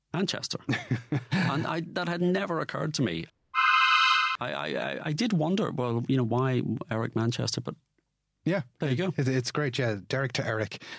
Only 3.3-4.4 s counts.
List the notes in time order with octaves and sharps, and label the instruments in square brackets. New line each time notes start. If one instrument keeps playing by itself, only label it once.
[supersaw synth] C6 D#6 E6 F#6 G6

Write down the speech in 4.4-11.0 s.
I, I, I- did wonder, well, you know, why Eric Manchester, but Yeah. There you go. It's great. Yeah. Derek to Eric